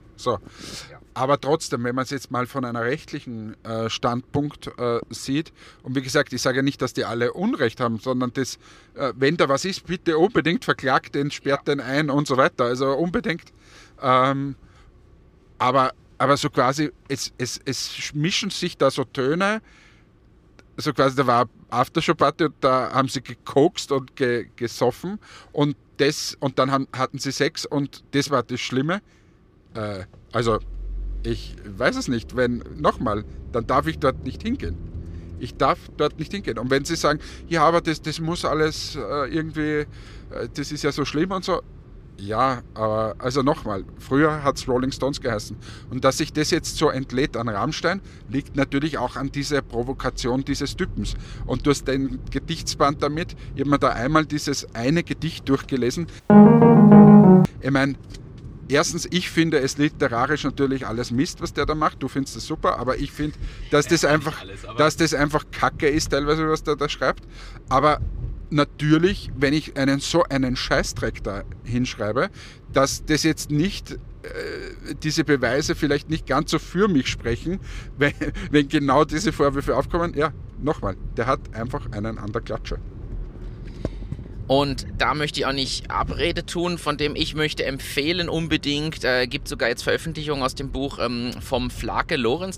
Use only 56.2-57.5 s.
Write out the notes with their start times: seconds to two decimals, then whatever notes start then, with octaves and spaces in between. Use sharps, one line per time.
56.30 F2 D#3 G#3
56.46 A#3
56.61 F2 D#3 A#3
56.77 G#3
56.91 F2 D#3 G#3
57.08 G#3
57.23 D#3 F#3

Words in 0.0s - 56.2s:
So. Ja. Aber trotzdem, wenn man es jetzt mal von einer rechtlichen äh, Standpunkt äh, sieht, und wie gesagt, ich sage ja nicht, dass die alle Unrecht haben, sondern das, äh, wenn da was ist, bitte unbedingt verklagt den, sperrt ja. den ein und so weiter. Also unbedingt. Ähm, aber, aber so quasi, es, es, es mischen sich da so Töne, so quasi, da war Aftershow-Party und da haben sie gekokst und ge, gesoffen und das, und dann haben, hatten sie Sex und das war das Schlimme. Äh, also ich weiß es nicht. Wenn, nochmal, dann darf ich dort nicht hingehen. Ich darf dort nicht hingehen. Und wenn Sie sagen, ja, aber das, das muss alles äh, irgendwie, äh, das ist ja so schlimm und so. Ja, aber also nochmal, früher hat es Rolling Stones geheißen. Und dass sich das jetzt so entlädt an Rammstein, liegt natürlich auch an dieser Provokation dieses Typens. Und du hast den Gedichtsband damit, ich habe mir da einmal dieses eine Gedicht durchgelesen.